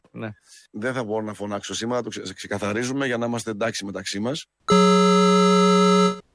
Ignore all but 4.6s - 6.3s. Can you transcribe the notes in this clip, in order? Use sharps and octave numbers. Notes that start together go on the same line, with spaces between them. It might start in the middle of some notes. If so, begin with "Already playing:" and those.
F#3 G#4 E6